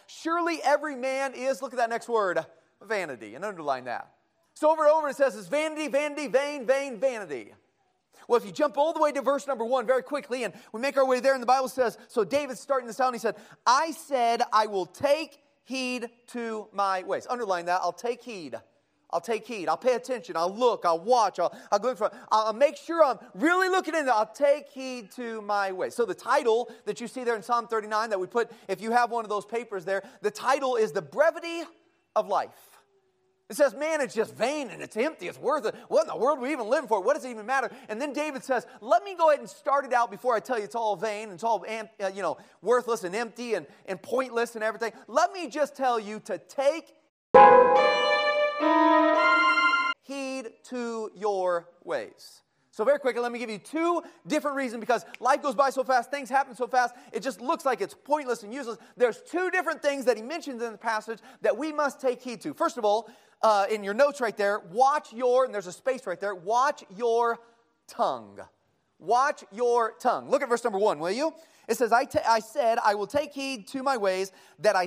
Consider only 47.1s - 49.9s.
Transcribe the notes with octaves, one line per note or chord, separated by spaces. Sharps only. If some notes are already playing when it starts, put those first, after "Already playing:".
B4 C5 G#5
D5
D#4 E4
C6 F6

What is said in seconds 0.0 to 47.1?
Surely every man is, look at that next word, vanity. And underline that. So over and over it says it's vanity, vanity, vain, vain, vanity. Well, if you jump all the way to verse number one very quickly, and we make our way there, and the Bible says, so David's starting this out, and he said, I said, I will take heed to my ways. Underline that, I'll take heed. I'll take heed. I'll pay attention. I'll look. I'll watch. I'll, I'll go in front. I'll make sure I'm really looking into I'll take heed to my way. So the title that you see there in Psalm 39 that we put, if you have one of those papers there, the title is The Brevity of Life. It says, man, it's just vain and it's empty. It's worth it. What in the world are we even living for? What does it even matter? And then David says, let me go ahead and start it out before I tell you it's all vain and it's all uh, you know worthless and empty and, and pointless and everything. Let me just tell you to take